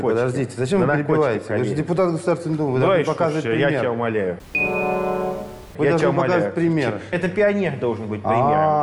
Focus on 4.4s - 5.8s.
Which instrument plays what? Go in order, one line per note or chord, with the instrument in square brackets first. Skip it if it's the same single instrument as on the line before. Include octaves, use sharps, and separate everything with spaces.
[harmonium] B2 F#3 G#3 [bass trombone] D3 [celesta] D#7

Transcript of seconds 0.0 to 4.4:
подождите. Зачем На вы перебиваете? Вы же депутат Государственной Думы, вы Давай, должны показывать слушай, пример. я тебя умоляю.